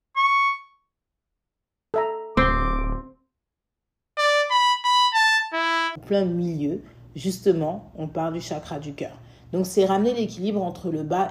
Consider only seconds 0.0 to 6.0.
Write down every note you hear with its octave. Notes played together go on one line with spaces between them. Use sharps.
C#6
A4 E5 A#5
D1 C4 C6 D6
D5
B5
B5
A5
E4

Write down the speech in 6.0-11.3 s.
plein milieu, justement, on parle du chakra du cœur. Donc c'est ramener l'équilibre entre le bas